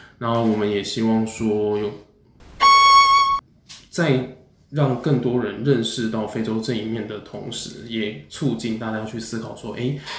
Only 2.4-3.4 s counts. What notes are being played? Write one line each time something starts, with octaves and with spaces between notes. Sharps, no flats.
C#6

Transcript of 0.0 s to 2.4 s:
然后我们也希望说有